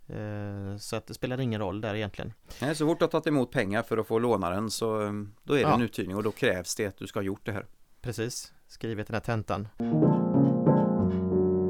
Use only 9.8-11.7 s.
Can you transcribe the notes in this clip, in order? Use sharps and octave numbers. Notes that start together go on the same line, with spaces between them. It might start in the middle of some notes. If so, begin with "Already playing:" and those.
Already playing: A#2
D#3
D3 F3 G#3 C4
A#2 C#3
D3 F3 G#3 C4
F#2
D3 F#3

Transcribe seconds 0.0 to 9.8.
Eh, så att det spelar ingen roll där egentligen. Nej, så fort du har tagit emot pengar för att få låna den så ehm, då är det ja. en uthyrning och då krävs det att du ska ha gjort det här. Precis, skrivit den här tentan.